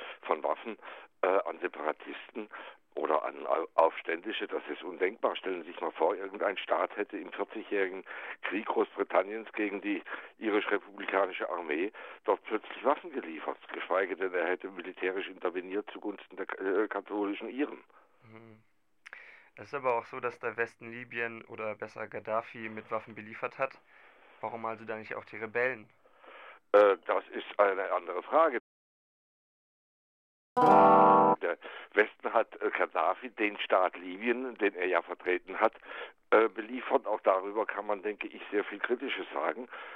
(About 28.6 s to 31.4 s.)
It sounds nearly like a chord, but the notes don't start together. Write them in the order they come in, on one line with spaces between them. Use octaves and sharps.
B3 D#3 G3 A3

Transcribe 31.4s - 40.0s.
Der Westen hat äh, Gaddafi, den Staat Libyen, den er ja vertreten hat, äh, beliefert. Auch darüber kann man, denke ich, sehr viel Kritisches sagen.